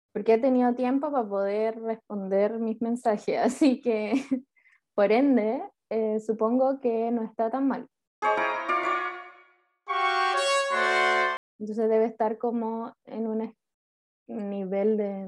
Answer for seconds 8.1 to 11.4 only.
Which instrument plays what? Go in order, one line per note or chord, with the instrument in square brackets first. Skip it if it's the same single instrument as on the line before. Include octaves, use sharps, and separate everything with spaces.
[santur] G#4 C5 C#5 D#5
E4 F5 G5 A#5
F4 D5 F5
F4 C#5 E5 F#5
[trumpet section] F#4 G4 F5 C#6
C#5
A3 F#4 C5 D5 F#5 C6